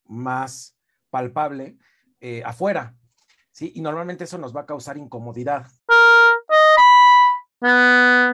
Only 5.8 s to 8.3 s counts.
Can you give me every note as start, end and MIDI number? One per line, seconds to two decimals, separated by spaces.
5.90 6.31 70
6.51 6.73 75
6.77 7.33 83
7.64 8.29 59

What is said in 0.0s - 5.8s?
más palpable eh, afuera, ¿sí? Y normalmente eso nos va a causar incomodidad,